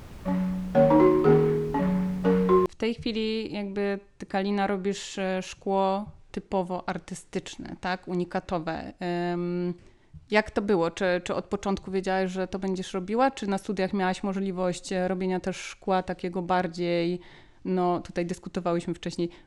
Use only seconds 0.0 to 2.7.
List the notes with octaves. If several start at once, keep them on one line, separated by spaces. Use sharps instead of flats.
F#3 C#4
D#3 A#3 C#4 C#5
D#4
F#4
D#3 A#3 C#4 G#4
F#3 C#4
F#3 C#4 A#4
F#4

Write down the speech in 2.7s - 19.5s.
W tej chwili jakby ty Kalina robisz e, szkło typowo artystyczne, tak? Unikatowe. Jak to było? Czy, czy od początku wiedziałaś, że to będziesz robiła? Czy na studiach miałaś możliwość e, robienia też szkła takiego bardziej, no tutaj dyskutowałyśmy wcześniej,